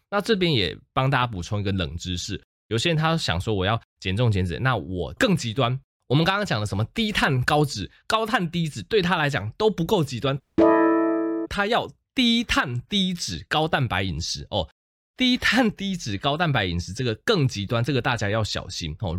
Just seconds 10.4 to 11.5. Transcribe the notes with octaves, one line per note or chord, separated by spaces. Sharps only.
E4 A4 D5 D#5